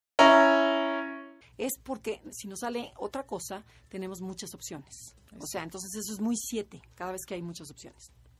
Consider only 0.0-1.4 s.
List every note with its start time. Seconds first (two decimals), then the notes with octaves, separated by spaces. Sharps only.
0.19 C#4 E4 A#5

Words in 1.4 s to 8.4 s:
es porque si nos sale otra cosa, tenemos muchas opciones. O sea, entonces eso es muy siete, cada vez que hay muchas opciones.